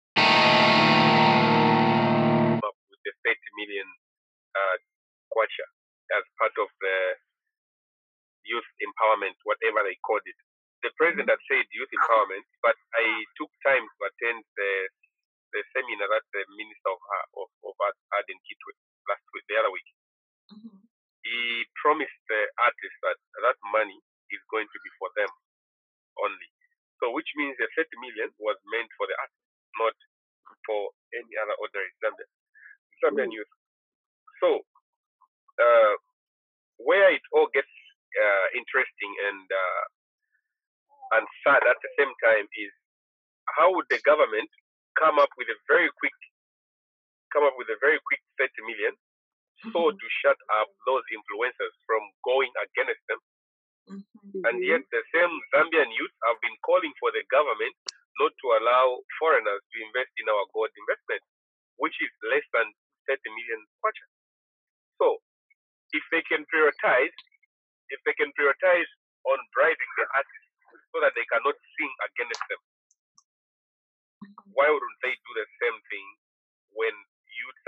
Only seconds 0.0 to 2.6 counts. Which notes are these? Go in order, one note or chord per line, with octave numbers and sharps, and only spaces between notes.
A#2 D#3 A3 D#4